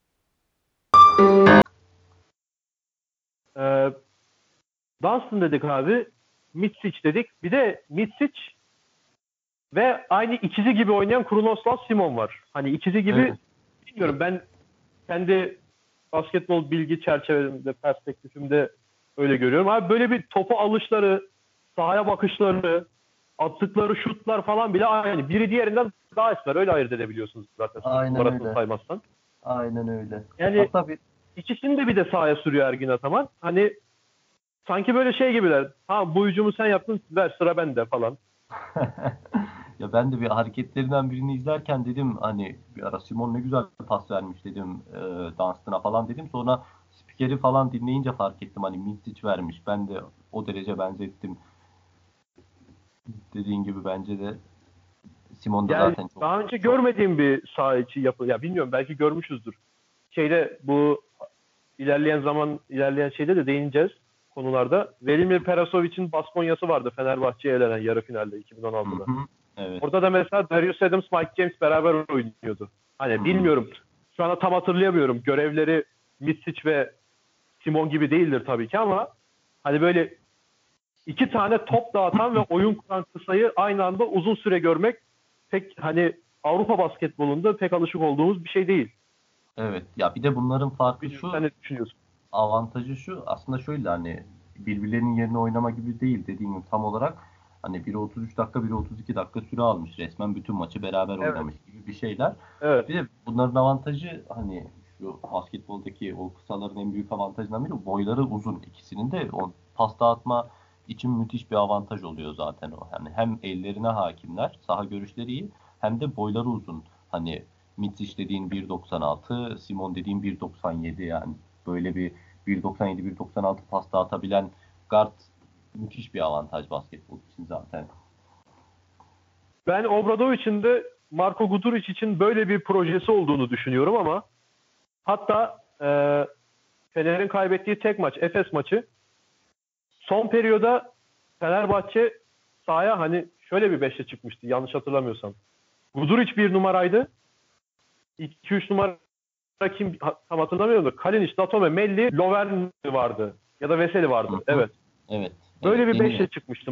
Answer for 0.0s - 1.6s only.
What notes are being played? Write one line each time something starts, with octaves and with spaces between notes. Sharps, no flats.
D6
G3
G#1